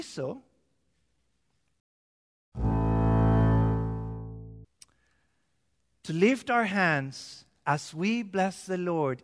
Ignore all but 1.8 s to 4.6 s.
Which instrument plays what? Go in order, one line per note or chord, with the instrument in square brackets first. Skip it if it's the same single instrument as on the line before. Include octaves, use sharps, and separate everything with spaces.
[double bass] A1 A2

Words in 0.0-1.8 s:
so.